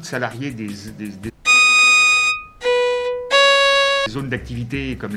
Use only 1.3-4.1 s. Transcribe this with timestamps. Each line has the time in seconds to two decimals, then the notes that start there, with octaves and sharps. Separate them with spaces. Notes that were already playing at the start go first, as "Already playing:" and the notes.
1.46 D#6
2.62 B4
3.31 C#5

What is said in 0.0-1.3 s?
salariés des,